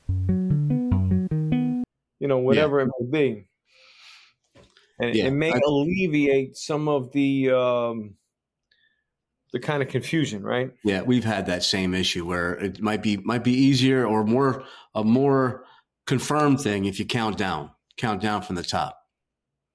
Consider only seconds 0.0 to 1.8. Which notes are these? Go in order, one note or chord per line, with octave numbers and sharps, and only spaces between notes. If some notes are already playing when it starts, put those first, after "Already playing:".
F#2
F#3
D3
B3
F#2
F#3
D#3
B3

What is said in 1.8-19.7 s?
you know, whatever yeah. it may be. And yeah. it may I, alleviate some of the um, the kind of confusion, right? Yeah, we've had that same issue where it might be might be easier or more a more confirmed thing if you count down, count down from the top.